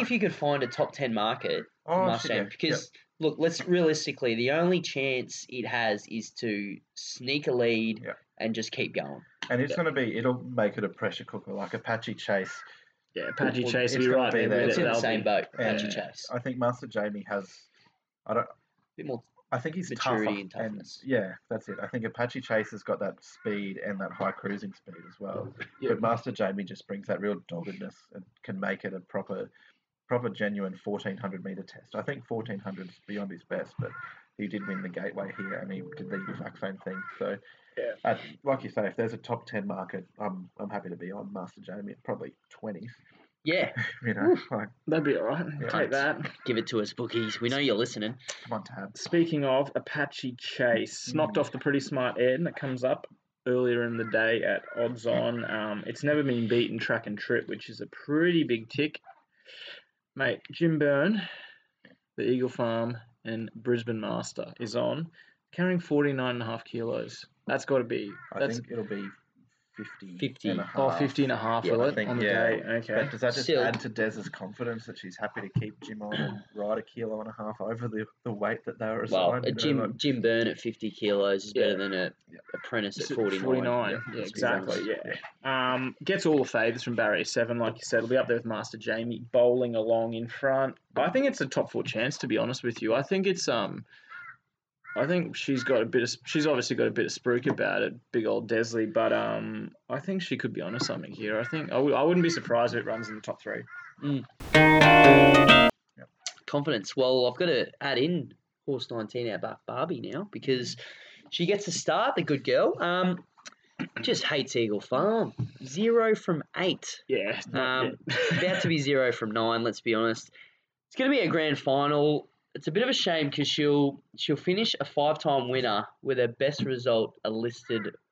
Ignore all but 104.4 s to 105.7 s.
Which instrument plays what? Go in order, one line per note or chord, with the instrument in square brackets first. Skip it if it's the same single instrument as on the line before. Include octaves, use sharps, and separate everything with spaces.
[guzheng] D#3 [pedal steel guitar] D#4
[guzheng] D#3 F4 [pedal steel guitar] D4 F#4
[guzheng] C#3
D#5
[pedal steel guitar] A#3 E5 F5 [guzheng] D#4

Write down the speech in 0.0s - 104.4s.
if you could find a top 10 market, Oh, Mustang, yeah, because look, let's realistically, the only chance it has is to sneak a lead Yeah. and just keep going. And it's going to be, it'll make it a pressure cooker like Apache Chase. Yeah, Apache Well, Chase will be gonna right be there there. It's in the same be- boat, And Apache Chase. I think Master Jamie has, I don't, A bit more I think he's Maturity tougher. and toughness. yeah, that's it. I think Apache Chase has got that speed and that high cruising speed as well. Yeah. But Master Jamie just brings that real doggedness and can make it a proper, proper genuine 1400 meter test. I think 1400 is beyond his best, but he did win the gateway here and he did the exact same thing. So, Yeah. uh, like you say, if there's a top 10 market, I'm I'm happy to be on Master Jamie probably 20s. Yeah, You know, like That'd be all right. Yeah. Take that. give it to us, bookies. We know you're listening. come on, tab. Speaking of Apache Chase, knocked off the pretty smart Ed, and it comes up earlier in the day at odds on. Um, it's never been beaten track and trip, which is a pretty big tick. Mate, Jim Byrne, the Eagle Farm and Brisbane Master is on, carrying 49 and a half kilos. That's got to be. I That's think it'll be 50, 50. and a half. oh, 50 and a half, Yeah, think, on the yeah. day? Okay. But does that just Still- add to Dez's confidence that she's happy to keep Jim on and ride a kilo and a half over the, the weight that they were Well, assigned? a Jim like- Jim Byrne at 50 kilos is Yeah. better than a Yeah. apprentice at 49. 49, Yeah, exactly, yeah. Um, gets all the favours from barrier seven, like you said. It'll be up there with Master Jamie bowling along in front. I think it's a top four chance, to be honest with you. I think it's um, I think she's got a bit of. She's obviously got a bit of spruik about it, big old Desleigh. But um, I think she could be onto something here. I think I w- I wouldn't be surprised if it runs in the top three.